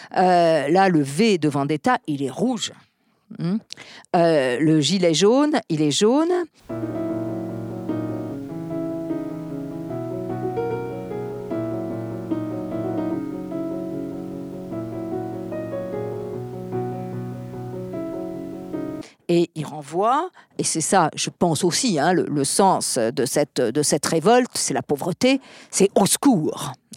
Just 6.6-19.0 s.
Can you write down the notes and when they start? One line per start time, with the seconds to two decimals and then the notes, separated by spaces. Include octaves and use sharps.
6.69 A#2 E4
6.82 D#4
6.89 F#3
6.95 E4
7.09 A#2
7.28 F#3
7.49 A#2
7.70 F#3
7.89 A#2 D#4
8.09 F#3
8.29 C#3
8.49 E3
8.70 C#3 E4
8.90 E3
9.09 C#3 D#4
9.30 E3
9.49 C#3
9.70 E3
9.89 B2 E4
10.11 F#3
10.29 B2 F#4
10.43 F#4
10.50 F#3
10.57 A#4
10.70 B2 A#4
10.90 F#3
11.10 B2 G#4
11.31 F#3
11.50 A#2 E4
11.71 F#3
11.90 A#2
12.11 F#3
12.30 A#2 D#4
12.50 F#3
12.71 A#2 E4
12.84 F#4
12.91 F#3
12.98 D#4
13.10 C#3 D#4
13.32 F#3
13.51 C#3 E4
13.71 F#3
13.92 C#3
14.11 F#3
14.31 C#3
14.52 F#3
14.71 A#2 E4
14.92 F#3 E4
15.11 A#2 F#4
15.32 F#3
15.52 A#2 D#5
15.72 F#3 C#5
15.93 A#2 G#4
16.12 F#3
16.33 B2
16.53 F#3
16.72 B2 F#4
16.92 F#3
17.13 B2
17.32 F#3
17.53 B2
17.73 F#3
17.93 C#3 E4
18.13 F#3
18.33 C#3
18.53 F#3
18.73 C#3 D#4